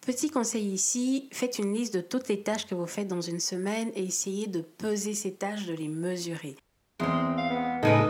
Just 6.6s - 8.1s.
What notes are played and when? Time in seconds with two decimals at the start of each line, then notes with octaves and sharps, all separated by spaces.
7.00 E2 G#3 C4
7.38 F5
7.50 B3
7.83 A2 C#3 G#3 D#4 A4 B4 D#5